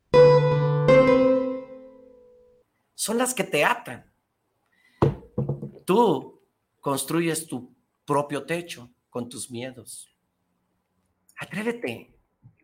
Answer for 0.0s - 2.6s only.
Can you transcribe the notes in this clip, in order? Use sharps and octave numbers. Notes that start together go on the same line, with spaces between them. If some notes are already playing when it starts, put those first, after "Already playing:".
D3 B4
D3
C4 C5
B4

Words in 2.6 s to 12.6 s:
Son las que te atan. Tú construyes tu propio techo con tus miedos. Atrévete,